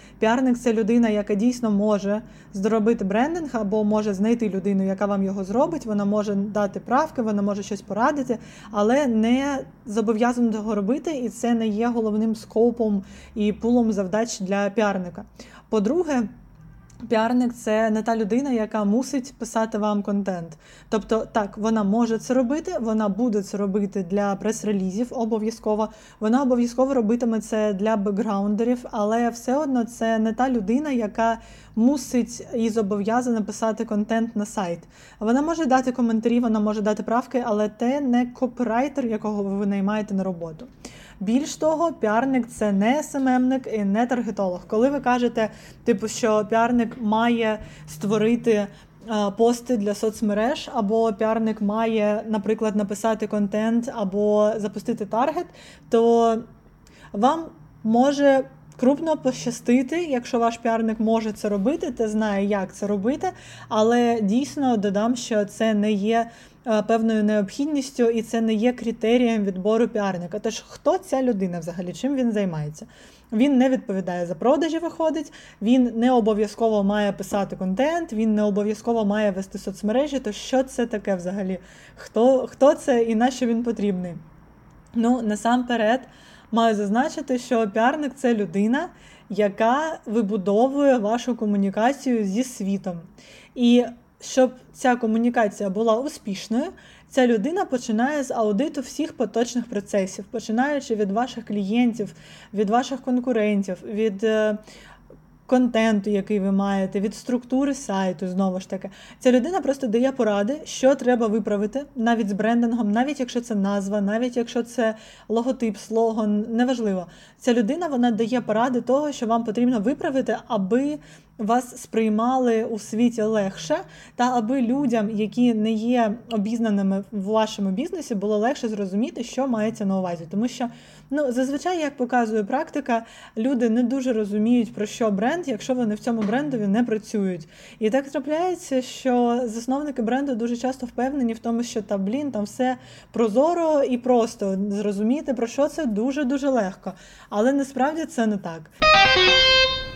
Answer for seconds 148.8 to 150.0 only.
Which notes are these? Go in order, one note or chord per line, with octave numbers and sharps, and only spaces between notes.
D#5
G4
C5
F#4
C5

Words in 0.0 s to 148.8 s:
Піарник це людина, яка дійсно може зробити брендинг або може знайти людину, яка вам його зробить. Вона може дати правки, вона може щось порадити, але не зобов'язано того робити, і це не є головним скопом і пулом завдач для піарника. По-друге, Піарник це не та людина, яка мусить писати вам контент. Тобто, так, вона може це робити, вона буде це робити для прес-релізів обов'язково. Вона обов'язково робитиме це для бекграундерів, але все одно це не та людина, яка мусить і зобов'язана писати контент на сайт. Вона може дати коментарі, вона може дати правки, але те не копірайтер, якого ви наймаєте на роботу. Більш того, піарник це не СММник і не таргетолог. Коли ви кажете, типу, що піарник має створити. Е, пости для соцмереж, або піарник має, наприклад, написати контент або запустити таргет, то вам може крупно пощастити, якщо ваш піарник може це робити, та знає, як це робити. Але дійсно додам, що це не є певною необхідністю, і це не є критерієм відбору піарника. Тож хто ця людина взагалі? Чим він займається? Він не відповідає за продажі, виходить, він не обов'язково має писати контент, він не обов'язково має вести соцмережі. То що це таке взагалі? Хто, Хто це і на що він потрібний? Ну, насамперед. Маю зазначити, що піарник це людина, яка вибудовує вашу комунікацію зі світом. І щоб ця комунікація була успішною, ця людина починає з аудиту всіх поточних процесів, починаючи від ваших клієнтів, від ваших конкурентів, від е, контенту, який ви маєте, від структури сайту, знову ж таки. Ця людина просто дає поради, що треба виправити, навіть з брендингом, навіть якщо це назва, навіть якщо це логотип, слоган, неважливо. Ця людина вона дає поради того, що вам потрібно виправити, аби вас сприймали у світі легше, та аби людям, які не є обізнаними в вашому бізнесі, було легше зрозуміти, що мається на увазі. Тому що ну, зазвичай, як показує практика, люди не дуже розуміють, про що бренд, якщо вони в цьому брендові не працюють. І так трапляється, що засновники бренду дуже часто впевнені в тому, що та блін, там все прозоро і просто зрозуміти, про що це дуже-дуже легко. Але насправді це не так.